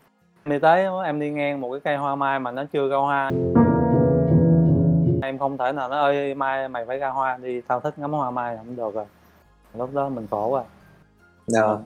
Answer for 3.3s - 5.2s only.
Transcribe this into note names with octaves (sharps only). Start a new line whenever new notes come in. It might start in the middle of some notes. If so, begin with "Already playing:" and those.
Already playing: F2 C3
E2 C#3 E3 A#3
E2 C#3 E3
E2 C#3 E3
E2 C#3 E3
C#3 F3